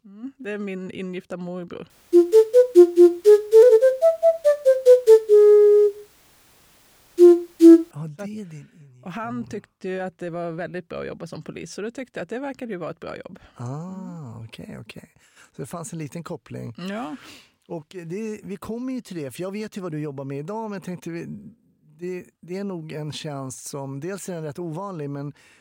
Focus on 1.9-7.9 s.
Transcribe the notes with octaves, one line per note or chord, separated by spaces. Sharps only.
F4
A4
B4
F4
F4
G#4
A4
B4
A4
C5
E5
E5
D5
C5
B4
A4
G#4
F4
E4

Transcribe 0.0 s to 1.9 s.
mm, det är min ingifta morbror.